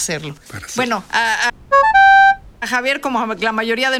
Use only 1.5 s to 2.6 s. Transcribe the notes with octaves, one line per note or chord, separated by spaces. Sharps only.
C#5
A5
G5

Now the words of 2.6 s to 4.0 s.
a Javier, como la mayoría de